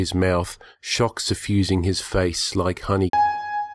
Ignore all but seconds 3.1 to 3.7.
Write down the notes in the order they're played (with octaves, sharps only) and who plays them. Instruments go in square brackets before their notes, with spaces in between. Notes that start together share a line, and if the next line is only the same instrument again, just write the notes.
[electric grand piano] G#5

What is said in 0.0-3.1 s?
his mouth, shock suffusing his face like honey